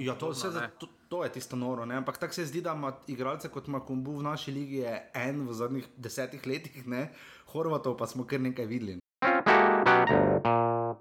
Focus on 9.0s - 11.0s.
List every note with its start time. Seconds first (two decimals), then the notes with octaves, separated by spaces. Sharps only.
9.22 C4 C#4 F4
9.46 G#3 A#3 E4 F#4 G4 A4
9.86 B2 F#3 B3 C#4 G4 F#5
10.07 G1 D2 A#5
10.45 A#2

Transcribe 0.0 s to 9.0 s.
Ja, to, vse, to, to je tisto noro. Ne? Ampak tako se zdi, da ima igralce kot ima kombu v naši ligi en v zadnjih desetih letih, ne? Horvatov pa smo kar nekaj videli.